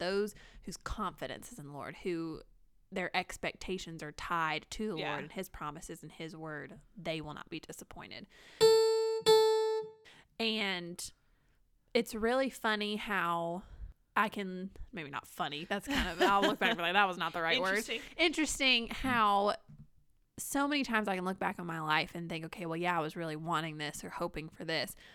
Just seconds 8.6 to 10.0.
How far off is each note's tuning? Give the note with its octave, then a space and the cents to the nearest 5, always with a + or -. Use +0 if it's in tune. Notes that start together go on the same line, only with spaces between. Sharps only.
A4 +20
A4 -5